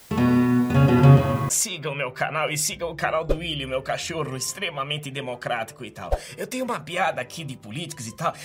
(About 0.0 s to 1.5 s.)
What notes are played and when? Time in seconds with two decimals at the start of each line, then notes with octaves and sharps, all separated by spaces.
0.11 A3
0.17 B2 B3
0.70 B3
0.74 C#3 C#4
0.88 B2 B3
0.98 D3
1.03 C#3
1.17 A2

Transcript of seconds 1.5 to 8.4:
Sigam meu canal e sigam o canal do Willy, meu cachorro extremamente democrático e tal. Eu tenho uma piada aqui de políticos e tal.